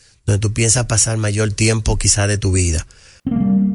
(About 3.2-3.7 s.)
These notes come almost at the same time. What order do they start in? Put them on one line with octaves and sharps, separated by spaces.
C4 A#3 G#3 G3